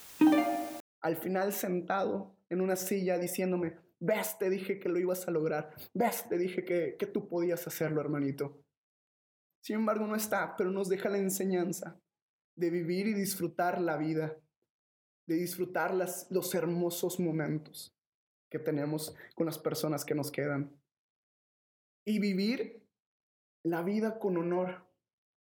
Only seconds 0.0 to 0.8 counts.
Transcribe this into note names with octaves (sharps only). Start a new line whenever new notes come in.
D#4
G5
D5
F5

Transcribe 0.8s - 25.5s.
al final sentado en una silla diciéndome, ves, te dije que lo ibas a lograr, ves, te dije que, que tú podías hacerlo, hermanito. Sin embargo, no está, pero nos deja la enseñanza de vivir y disfrutar la vida de disfrutar los hermosos momentos que tenemos con las personas que nos quedan. Y vivir la vida con honor.